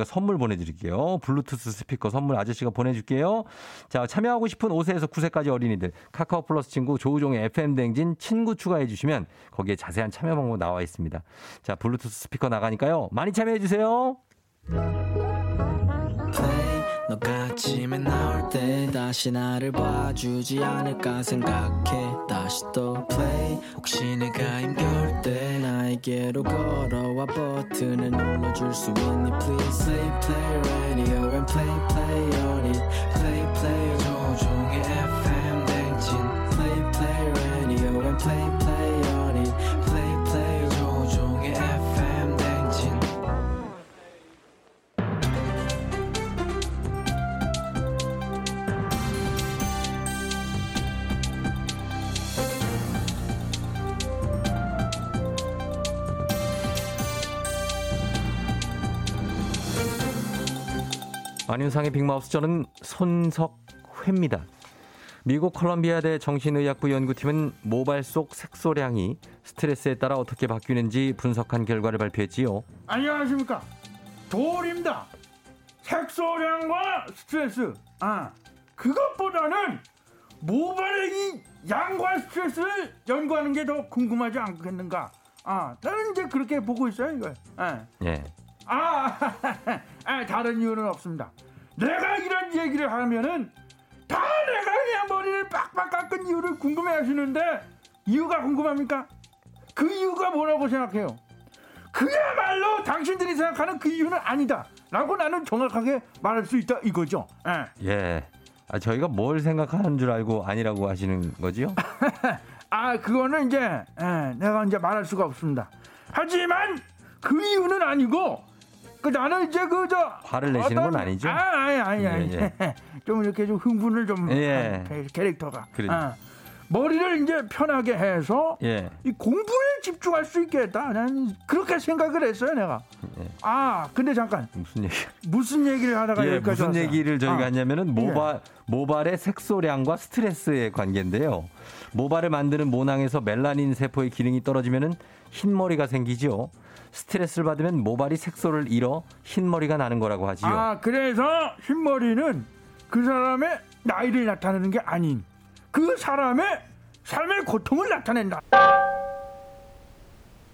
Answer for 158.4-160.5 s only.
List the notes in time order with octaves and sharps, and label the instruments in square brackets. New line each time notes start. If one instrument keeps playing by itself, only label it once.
[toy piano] C#5 G5 D6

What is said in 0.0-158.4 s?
선물 보내드릴게요. 블루투스 스피커 선물 아저씨가 보내줄게요. 자, 참여하고 싶은 5세에서 9세까지 어린이들 카카오 플러스 친구 조우종의 FM대행진 친구 추가해주시면 거기에 자세한 참여 방법 나와 있습니다. 자, 블루투스 스피커 나가니까요. 많이 참여해 주세요. play 너가 아침에 나올 때 다시 나를 봐주지 않을까 생각해 다시 또 play 혹시 내가 힘겨울 때 나에게로 걸어와 버튼을 눌러줄 수 있니 please play play radio and play play on it play play 조종의 FM 댕진 play play radio and play play 안윤상의 빅마우스 저는 손석회입니다. 미국 컬럼비아대 정신의학부 연구팀은 모발 속 색소량이 스트레스에 따라 어떻게 바뀌는지 분석한 결과를 발표했지요. 안녕하십니까 도울입니다 색소량과 스트레스 아 그것보다는 모발의 이 양과 스트레스를 연구하는 게더 궁금하지 않겠는가 아 나는 이제 그렇게 보고 있어요 이걸 아, 예. 아, 아 다른 이유는 없습니다 내가 이런 얘기를 하면은 다 내가 그냥 머리를 빡빡 깎은 이유를 궁금해 하시는데 이유가 궁금합니까 그 이유가 뭐라고 생각해요 그야말로 당신들이 생각하는 그 이유는 아니다. 라고 나는 정확하게 말할 수 있다 이거죠. 예. 예. 아, 저희가 뭘 생각하는 줄 알고 아니라고 하시는 거지요? 아 그거는 이제 예, 내가 이제 말할 수가 없습니다. 하지만 그 이유는 아니고 그 나는 이제 그저 화를 내시는 건 아니죠? 아, 아니 아니 아니. 예, 좀 이렇게 좀 흥분을 좀 예. 한 캐릭터가. 그래. 아, 머리를 이제 편하게 해서 예. 이 공부에 집중할 수 있겠다. 난 그렇게 생각을 했어요, 내가. 예. 아, 근데 잠깐 무슨 얘기? 무슨 얘기를 하다가 예, 여기까지 무슨 왔어요? 얘기를 저희가 아, 했냐면은 모발 모발의 색소량과 스트레스의 관계인데요. 모발을 만드는 모낭에서 멜라닌 세포의 기능이 떨어지면은 흰 머리가 생기지요. 스트레스를 받으면 모발이 색소를 잃어 흰 머리가 나는 거라고 하지요. 아, 그래서 흰 머리는 그 사람의 나이를 나타내는 게 아닌 그 사람의 삶의 고통을 나타낸다.